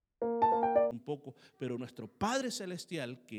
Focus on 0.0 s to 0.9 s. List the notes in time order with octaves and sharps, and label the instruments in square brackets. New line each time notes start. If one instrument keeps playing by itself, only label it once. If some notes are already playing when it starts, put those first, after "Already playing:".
[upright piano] A#3
A5
A#3
G5
D5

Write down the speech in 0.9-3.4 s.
un poco, pero nuestro Padre Celestial, que